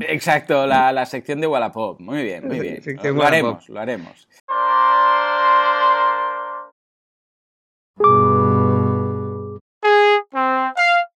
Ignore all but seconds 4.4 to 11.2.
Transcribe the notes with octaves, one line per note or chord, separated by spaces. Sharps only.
A#3 D4 A#4 C5 D5 C6
G2 B2 G#4 D6
G#4
C4
F5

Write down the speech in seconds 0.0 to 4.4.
Exacto, la, la sección de Wallapop. Muy bien, muy bien. Lo haremos, lo haremos.